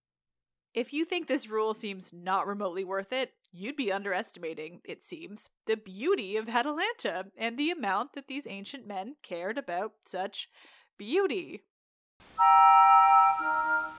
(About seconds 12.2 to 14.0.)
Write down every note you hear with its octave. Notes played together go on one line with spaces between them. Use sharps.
G5 A#5 E6
D#4 F6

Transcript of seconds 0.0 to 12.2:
If you think this rule seems not remotely worth it, you'd be underestimating, it seems, the beauty of Atalanta and the amount that these ancient men cared about such beauty.